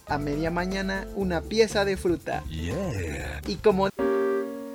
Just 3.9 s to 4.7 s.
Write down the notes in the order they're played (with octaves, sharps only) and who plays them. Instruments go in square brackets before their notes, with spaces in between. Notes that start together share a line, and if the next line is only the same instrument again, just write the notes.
[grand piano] A#3 C#4 [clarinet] G4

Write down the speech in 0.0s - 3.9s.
A media mañana, una pieza de fruta. Y como